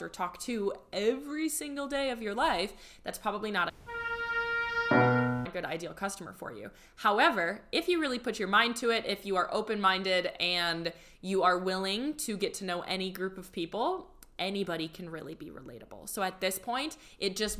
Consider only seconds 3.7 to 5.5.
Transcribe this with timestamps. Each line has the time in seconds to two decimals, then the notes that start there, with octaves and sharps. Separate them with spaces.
3.87 A#4
4.91 B2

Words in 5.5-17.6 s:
a good ideal customer for you. However, if you really put your mind to it, if you are open minded and you are willing to get to know any group of people, anybody can really be relatable. So at this point, it just